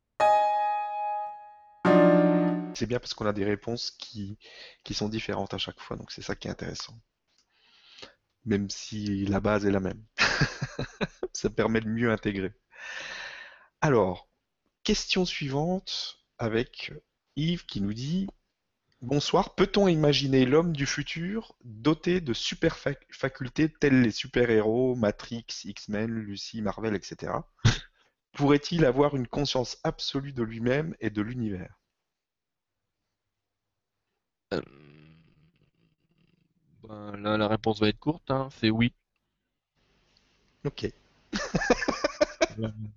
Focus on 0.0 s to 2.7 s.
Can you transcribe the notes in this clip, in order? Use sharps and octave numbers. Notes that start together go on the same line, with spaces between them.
D#5 G#5
F3 F#3 D4 D#4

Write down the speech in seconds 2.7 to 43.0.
c'est bien parce qu'on a des réponses qui, qui sont différentes à chaque fois, donc c'est ça qui est intéressant. Même si la base est la même. ça permet de mieux intégrer. Alors, question suivante avec Yves qui nous dit Bonsoir, peut-on imaginer l'homme du futur doté de super fac- facultés telles les super-héros, Matrix, X-Men, Lucy, Marvel, etc. Pourrait-il avoir une conscience absolue de lui-même et de l'univers? Euh, ben, là, la réponse va être courte, hein, c'est oui. Ok. Euh,